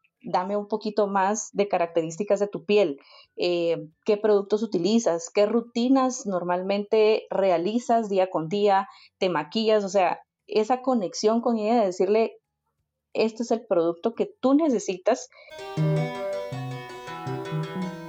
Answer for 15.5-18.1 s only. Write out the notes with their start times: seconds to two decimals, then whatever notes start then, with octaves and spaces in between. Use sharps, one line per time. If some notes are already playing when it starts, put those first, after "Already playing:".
Already playing: D#4
15.59 G4
15.77 D#3 G3
15.96 B3
16.15 G3
16.33 B3
16.52 C3 F#4
16.71 B3
16.89 F#4
17.07 E3
17.26 C3 G3
17.45 E3
17.51 D#3
17.63 E3
17.76 F#3
17.82 D#4